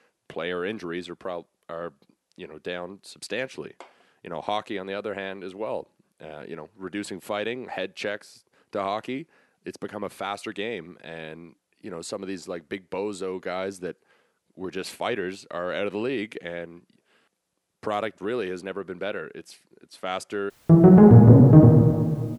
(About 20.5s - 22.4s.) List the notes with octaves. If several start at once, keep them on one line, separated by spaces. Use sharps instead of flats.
E3
F#3
G#3
A#2
B2
C#3
D#3
A#2